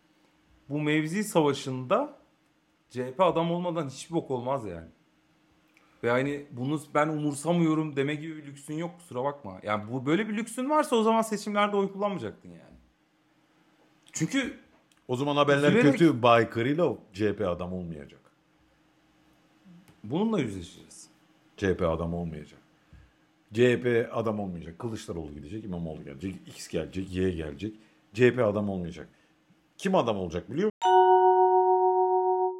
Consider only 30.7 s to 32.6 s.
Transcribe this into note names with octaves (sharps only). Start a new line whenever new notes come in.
F#4 F#5 A#5